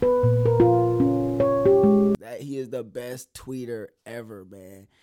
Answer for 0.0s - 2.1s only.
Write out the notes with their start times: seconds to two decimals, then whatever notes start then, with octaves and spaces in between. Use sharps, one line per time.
0.02 B4
0.23 A#2
0.46 A#4
0.60 F4
1.00 C#4
1.40 C#5
1.66 G4
1.83 G#3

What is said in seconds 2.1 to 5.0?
That he is the best tweeter ever, man.